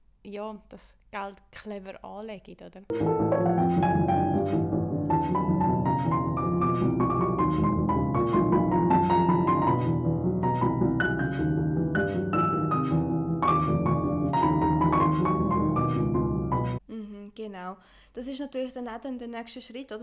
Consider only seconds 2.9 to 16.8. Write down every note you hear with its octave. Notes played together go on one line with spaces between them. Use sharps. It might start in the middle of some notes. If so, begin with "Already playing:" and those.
Already playing: A2 A#4
A1
A4
A1
C#5
F3
F#5
F2 G5
F#1
G#5
F#1
G5
D3
G2
A1
A1
D3
E2 A5
F#3
B5
F#1
A5
B2
C#3 A#5
E2
C6
E2
D6
F3
B2 D6
C2
C2 C#6
D6
F#3 C#6
D#2 C6
E1
C6
E1
B5
C#3
A#2 C#6
B1 C6
B1 B5
F3 A#5
F#2 A5
F3 A#5
F#1 B5
D3 C6
A#5
B2 B5
E2
E2
F#3
B2 A#5
C2 B5
C2
F#3 F#6
C#3 G6
D#2
D#2
E3
G2 F#6
F#3
A1 E6
D#3
C3 D#6
E2
E2
E3
C#6
D#2 D6
F1
F1 C#6
D3
C#3
A#5
D#2 B5
D#2 A#5
E3 B5
C#6
D#2 C6
F#3
C#6
E1
C6
D#3
B2 D6
C#2
C#2 C6
F#3
B2 B5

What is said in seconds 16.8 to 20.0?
Mhm, genau. Das ist natürlich dann auch dann der nächste Schritt, oder?